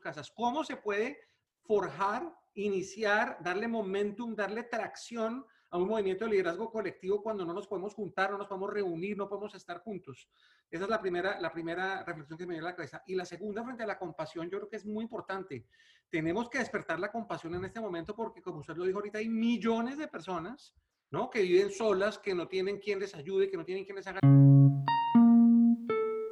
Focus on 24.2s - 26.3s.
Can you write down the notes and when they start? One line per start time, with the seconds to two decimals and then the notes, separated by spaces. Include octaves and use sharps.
24.23 C#3
24.88 A#5
25.15 A#3
25.90 A4